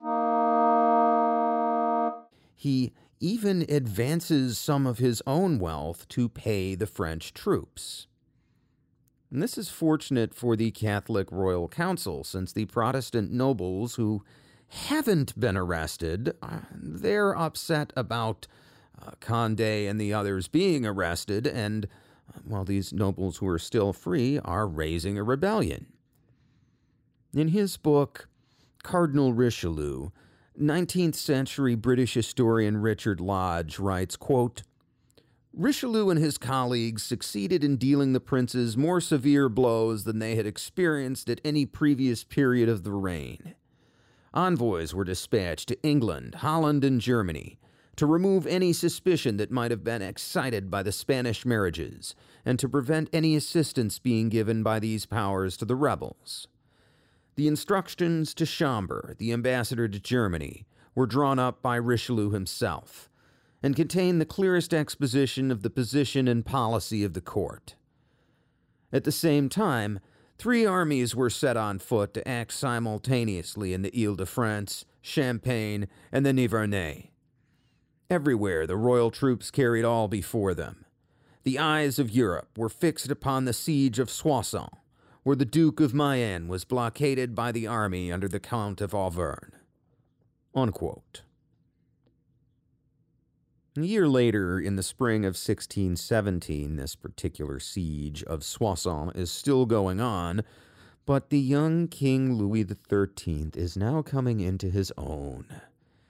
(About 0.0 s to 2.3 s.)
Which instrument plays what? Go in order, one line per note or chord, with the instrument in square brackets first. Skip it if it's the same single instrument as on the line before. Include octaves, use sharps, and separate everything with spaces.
[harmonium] A#3 D#4